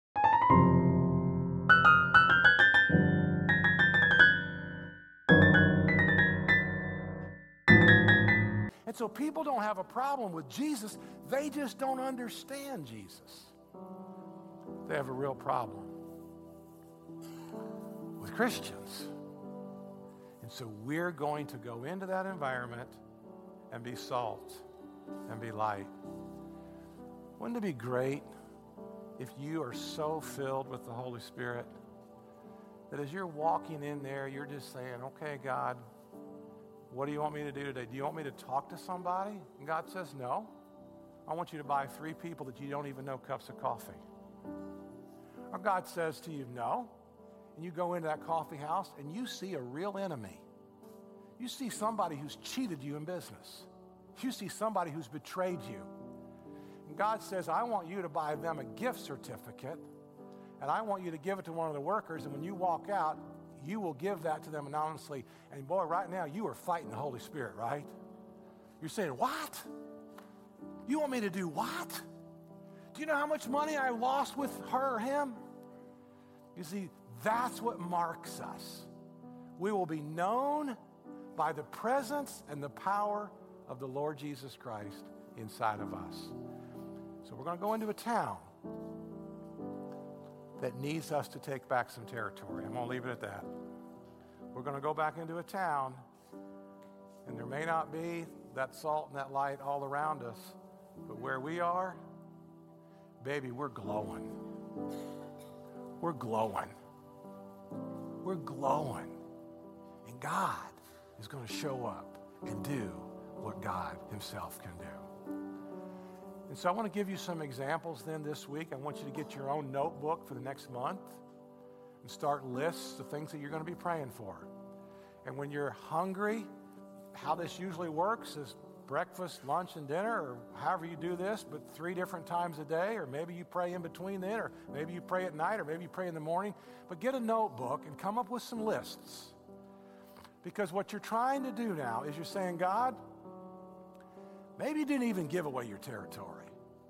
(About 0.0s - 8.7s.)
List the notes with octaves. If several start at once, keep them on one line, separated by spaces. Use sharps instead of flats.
G#5
A5
A#5
B5
F#1 F2 C3 A#5 C6
E6 F#6
D#6 F6
E6 F#6
F6 G6
F#6 G#6
G6 A6
G6 A6
G1 F2 D3 G3
G#6 A#6
G#6 A#6
G6 A6
A6
G#6
G6
F#6 G#6
G1 F#2 D#3 G#6
A6
F#6 G#6
B6
A#6
A6
G#6 A#6
A6 B6
A1 G#2 F3 A6 B6
A6
G#6 A#6
G#6 A#6
A6 B6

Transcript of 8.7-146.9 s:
And so people don't have a problem with Jesus, they just don't understand Jesus. They have a real problem with Christians. And so we're going to go into that environment and be salt and be light. Wouldn't it be great if you are so filled with the Holy Spirit that as you're walking in there, you're just saying, okay, God, what do you want me to do today? Do you want me to talk to somebody? And God says, no. I want you to buy three people that you don't even know cups of coffee. Or God says to you, no and you go into that coffee house and you see a real enemy. You see somebody who's cheated you in business. You see somebody who's betrayed you. And God says, I want you to buy them a gift certificate and I want you to give it to one of the workers. And when you walk out, you will give that to them anonymously. And boy, right now, you are fighting the Holy Spirit, right? You're saying, What? You want me to do what? Do you know how much money I lost with her or him? You see, that's what marks us. We will be known by the presence and the power of the Lord Jesus Christ inside of us. So we're going to go into a town that needs us to take back some territory. I'm going to leave it at that. We're going to go back into a town, and there may not be that salt and that light all around us, but where we are, baby, we're glowing. We're glowing. We're glowing. And God is going to show up and do what God Himself can do. And so I want to give you some examples then this week. I want you to get your own notebook for the next month and start lists of things that you're going to be praying for. And when you're hungry, how this usually works is breakfast, lunch, and dinner, or however you do this, but three different times a day, or maybe you pray in between then, or maybe you pray at night, or maybe you pray in the morning. But get a notebook and come up with some lists. Because what you're trying to do now is you're saying, God, maybe you didn't even give away your territory,